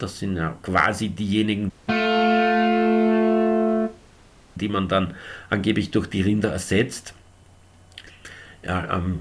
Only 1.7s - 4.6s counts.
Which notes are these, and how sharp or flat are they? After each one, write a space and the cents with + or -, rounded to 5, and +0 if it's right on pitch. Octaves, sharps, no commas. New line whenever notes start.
A3 +0 F4 +20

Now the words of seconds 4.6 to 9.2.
die man dann angeblich durch die Rinder ersetzt ja,